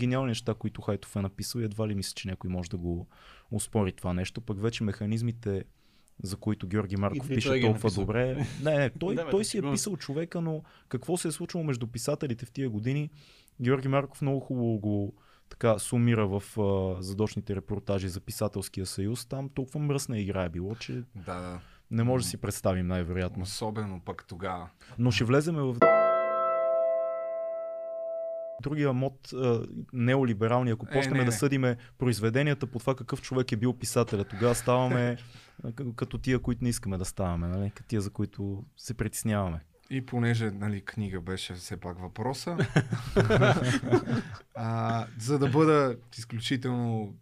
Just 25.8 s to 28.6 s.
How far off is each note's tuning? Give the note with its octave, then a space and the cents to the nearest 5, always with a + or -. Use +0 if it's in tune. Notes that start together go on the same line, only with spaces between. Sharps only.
C5 +15 E5 +0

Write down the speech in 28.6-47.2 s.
другия мод а, неолиберални, ако Е, почнем не, да не. съдиме произведенията по това какъв човек е бил писателя. Тогава ставаме като тия, които не искаме да ставаме, нали? като тия, за които се притесняваме. И понеже нали, книга беше все пак въпроса, а, за да бъда изключително